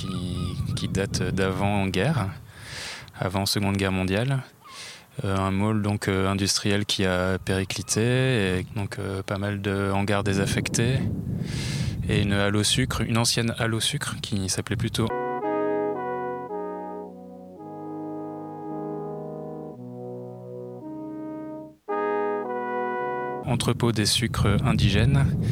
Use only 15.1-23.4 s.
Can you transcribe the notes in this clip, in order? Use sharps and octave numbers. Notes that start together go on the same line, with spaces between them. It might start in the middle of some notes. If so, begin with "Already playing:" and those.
Already playing: D#2 C#3 B3 F#4 B4
F#2 C#3 B3 D#4 G#4
F#4 B4
F#2 F#3 B3 D#4 G#4
G#2 D#3 G#3 B3 D#4 G#4
D#2 D#3 G#3 B3
B2 F#3 B3
D#2 C#3 G#3 D#4
B2 G#3 B3 D#4 G#4
F#4 B4
D#2 C#3 G#3 B3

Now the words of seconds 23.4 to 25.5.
entrepôt des sucres indigènes,